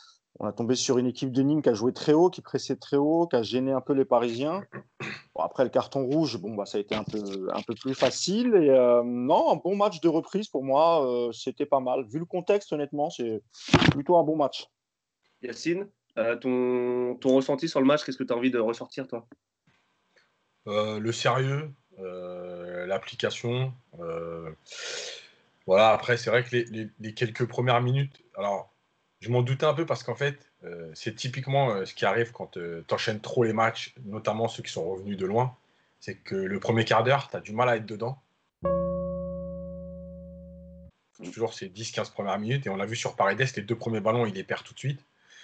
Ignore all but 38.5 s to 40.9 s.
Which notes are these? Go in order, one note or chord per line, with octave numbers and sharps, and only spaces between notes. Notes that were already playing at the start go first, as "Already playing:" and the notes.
D2 F3 C#5